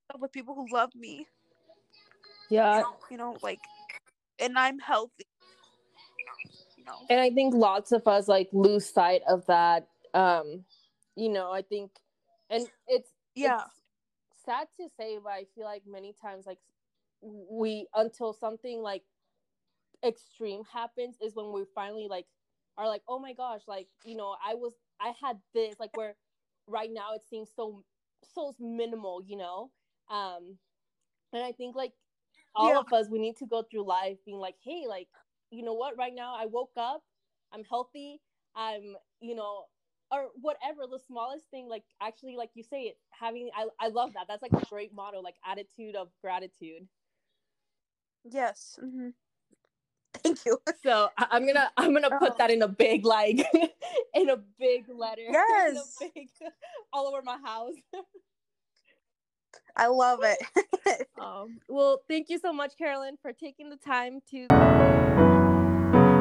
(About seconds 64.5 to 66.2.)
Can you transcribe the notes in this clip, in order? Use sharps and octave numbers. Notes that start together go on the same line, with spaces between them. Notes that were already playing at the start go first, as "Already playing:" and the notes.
Already playing: F#1 E2 B2 A3 C#4 F#5
E5
C#5
F#2 E3 B3 B4
C#3 F#3 B3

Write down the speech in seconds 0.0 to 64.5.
myself with people who love me. yeah. You know, like, and I'm healthy. You know, And I think lots of us like lose sight of that. Um, you know, I think, and it's yeah, it's sad to say, but I feel like many times, like we until something like extreme happens is when we finally like are like, oh my gosh, like you know, I was I had this like where right now it seems so so minimal, you know, um, and I think like all Yeah. of us we need to go through life being like, hey, like you know what, right now I woke up, I'm healthy, I'm you know or whatever the smallest thing like actually like you say it having I, I love that that's like a great motto like attitude of gratitude yes. hmm Thank you. so I, i'm gonna i'm gonna Oh. put that in a big like in a big letter Yes. big, all over my house I love it. um well thank you so much carolyn for taking the time to,